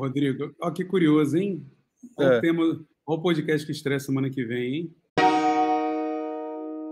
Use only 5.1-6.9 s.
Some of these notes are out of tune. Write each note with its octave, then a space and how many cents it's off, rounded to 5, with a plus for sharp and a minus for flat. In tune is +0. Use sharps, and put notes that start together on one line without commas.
D#4 +0 F#4 +0 A#4 +0